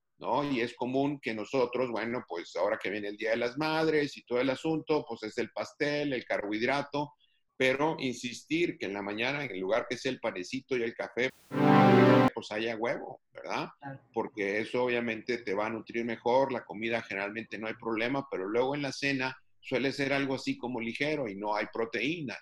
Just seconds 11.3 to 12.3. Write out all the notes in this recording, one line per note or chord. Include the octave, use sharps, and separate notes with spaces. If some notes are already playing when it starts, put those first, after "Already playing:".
B2 D3 G3 C4